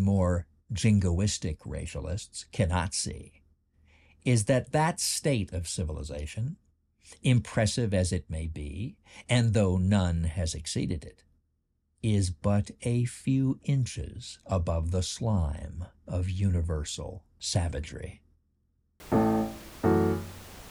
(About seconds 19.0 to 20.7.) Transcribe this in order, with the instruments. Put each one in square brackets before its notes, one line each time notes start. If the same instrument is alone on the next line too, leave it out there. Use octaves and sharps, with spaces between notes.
[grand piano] A1 A2 A3
F#2 E3 A3 F#4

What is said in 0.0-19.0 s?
more jingoistic racialists cannot see is that that state of civilization, impressive as it may be, and though none has exceeded it, is but a few inches above the slime of universal savagery.